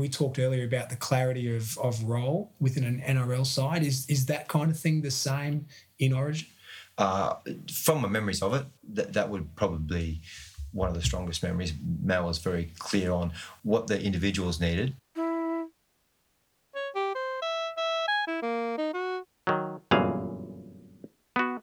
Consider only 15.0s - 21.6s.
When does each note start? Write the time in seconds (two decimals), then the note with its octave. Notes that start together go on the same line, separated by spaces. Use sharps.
15.16 E4
16.75 C#5
16.95 G4
17.15 C5
17.42 E5
17.77 E5
18.08 G#5
18.27 E4
18.42 A#3
18.78 D#4
18.93 F#4
19.47 D#3 F#3
19.91 G1 F#2 A#2 E3 G#4 F5
21.36 B3 F#4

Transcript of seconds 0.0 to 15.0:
We talked earlier about the clarity of, of role within an NRL side. Is is that kind of thing the same in Origin? Uh, from my memories of it, that, that would probably one of the strongest memories. Mal was very clear on what the individuals needed.